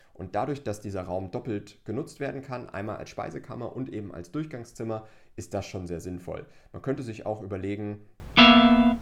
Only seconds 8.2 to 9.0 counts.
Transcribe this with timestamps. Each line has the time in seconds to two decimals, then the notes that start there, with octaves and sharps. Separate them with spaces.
8.37 A#3 B3 E5 F5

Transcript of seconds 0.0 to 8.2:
Und dadurch, dass dieser Raum doppelt genutzt werden kann, einmal als Speisekammer und eben als Durchgangszimmer, ist das schon sehr sinnvoll. Man könnte sich auch überlegen,